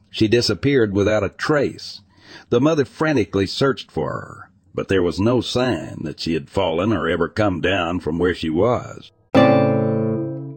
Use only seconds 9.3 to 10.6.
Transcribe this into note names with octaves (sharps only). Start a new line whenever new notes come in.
A2 C#3 C4 D5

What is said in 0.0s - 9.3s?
She disappeared without a trace. The mother frantically searched for her, but there was no sign that she had fallen or ever come down from where she was.